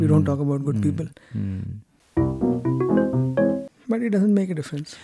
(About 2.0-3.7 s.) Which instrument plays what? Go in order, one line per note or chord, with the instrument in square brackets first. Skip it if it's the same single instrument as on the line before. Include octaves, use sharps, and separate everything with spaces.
[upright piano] C2 [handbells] E4
[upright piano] B2 F#3 A#3
[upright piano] C3 [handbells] E4
[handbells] F#4
[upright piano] E3 G#3 C4
[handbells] C5
[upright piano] C3
[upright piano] E3 G#3 C4 [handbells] C#5